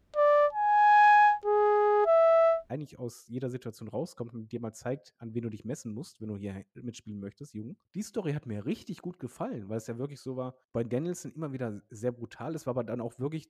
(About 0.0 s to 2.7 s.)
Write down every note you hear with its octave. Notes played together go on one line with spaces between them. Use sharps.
D5
G#5
G#4
E5